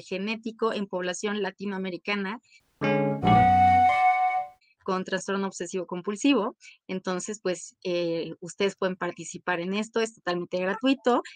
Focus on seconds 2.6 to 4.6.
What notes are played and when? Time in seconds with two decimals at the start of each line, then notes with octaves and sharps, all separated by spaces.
2.81 D3 G#3 C#4
3.23 A#1 G#2 G4 F#5
3.36 F#2 B3
3.89 D5 C6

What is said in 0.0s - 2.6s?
genético en población latinoamericana